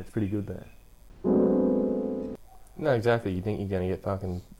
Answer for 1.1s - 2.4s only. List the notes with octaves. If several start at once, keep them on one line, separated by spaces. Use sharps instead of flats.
F#3 G#3 A3 B3 C4 D4